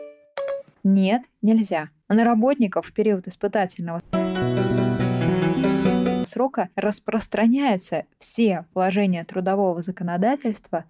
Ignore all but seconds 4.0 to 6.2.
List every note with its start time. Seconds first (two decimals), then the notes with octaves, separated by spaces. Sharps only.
4.13 F#3 E4
4.35 F#4
4.42 B2
4.57 G3
4.71 B2
4.77 G3
4.99 B2 F#3
5.21 E3
5.28 F#3
5.42 E3
5.57 C4
5.64 G3
5.85 F#3 B3
6.06 B3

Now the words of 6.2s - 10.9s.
срока распространяются все положения трудового законодательства